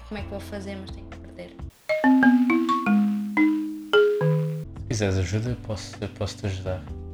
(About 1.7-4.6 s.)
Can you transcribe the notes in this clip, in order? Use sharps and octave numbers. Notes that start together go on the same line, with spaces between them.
D#5
C4
B3
E4
C#6
G#3
D#4
G#4
D#3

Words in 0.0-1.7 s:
como é que vou fazer, mas tenho que perder.